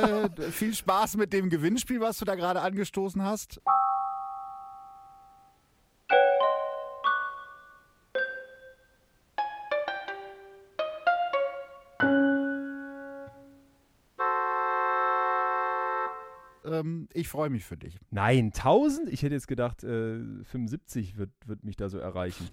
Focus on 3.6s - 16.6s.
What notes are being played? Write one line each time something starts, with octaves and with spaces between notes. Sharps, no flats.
G5 G#5 C#6 D#6 E6
B4 C#5 F#5 G5 F#6 E7
D#5 C6
C#6 D6 F#6
C5 G6
G#5
D5
G5
G4
D#5
F5
C#5
C#4 F#6
F#4 A4 C5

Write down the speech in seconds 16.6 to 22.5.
Ähm, ich freue mich für dich. Nein, 1000? Ich hätte jetzt gedacht, äh, 75 wird, wird mich da so erreichen.